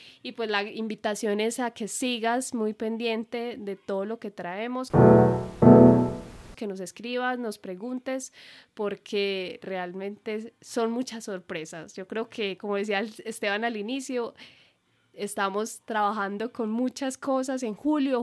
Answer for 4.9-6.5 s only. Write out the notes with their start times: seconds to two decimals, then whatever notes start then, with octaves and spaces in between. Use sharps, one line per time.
4.94 E2 B2 F#3 A3
5.62 E2 B2 F#3 A3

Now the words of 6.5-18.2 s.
que nos escribas, nos preguntes, porque realmente son muchas sorpresas. Yo creo que, como decía Esteban al inicio, estamos trabajando con muchas cosas en julio.